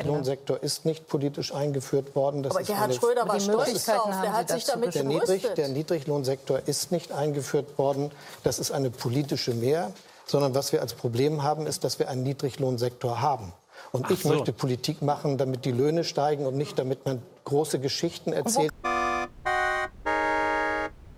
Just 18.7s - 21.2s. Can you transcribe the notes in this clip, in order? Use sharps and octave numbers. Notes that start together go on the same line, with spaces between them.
B3 F4 D5 D6 D#6
F#4 D#5 F#5 G5 C6
D#4 G#4 A#4 C#5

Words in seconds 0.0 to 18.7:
Niedriglohnsektor ist nicht politisch eingeführt worden. Das Aber ist Gerhard Schröder war Die stolz drauf. haben Der hat sich damit der, Niedrig, der Niedriglohnsektor ist nicht eingeführt worden. Das ist eine politische Mehr. Sondern was wir als Problem haben, ist, dass wir einen Niedriglohnsektor haben. Und Ach ich so. möchte Politik machen, damit die Löhne steigen und nicht, damit man große Geschichten wo erzählt,